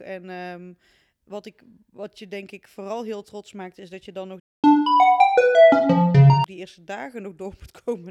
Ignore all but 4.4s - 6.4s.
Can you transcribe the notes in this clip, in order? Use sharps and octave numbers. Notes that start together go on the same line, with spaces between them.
D4
B5
F#5
G5
B4
E5
C#4
F3
C#3
A#5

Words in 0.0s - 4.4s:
En ehm, wat, ik, wat je denk ik vooral heel trots maakt, is dat je dan nog